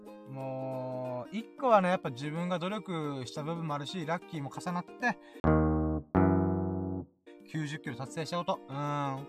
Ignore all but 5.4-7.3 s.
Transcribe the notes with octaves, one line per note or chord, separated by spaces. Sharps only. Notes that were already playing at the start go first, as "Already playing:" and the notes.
D#2 D#3
F#2 E3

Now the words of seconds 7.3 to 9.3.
90キロ達成したこと。うん。